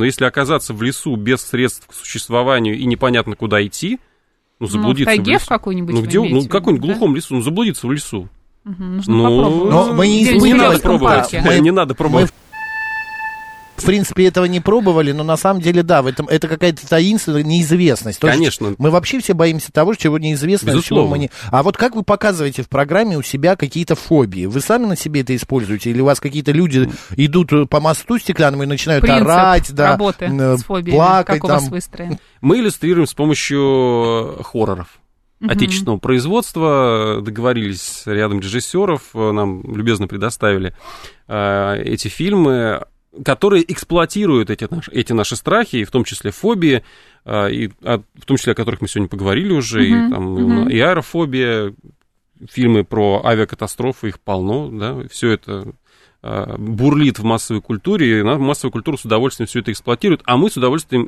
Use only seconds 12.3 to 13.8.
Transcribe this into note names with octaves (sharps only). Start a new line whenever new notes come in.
A5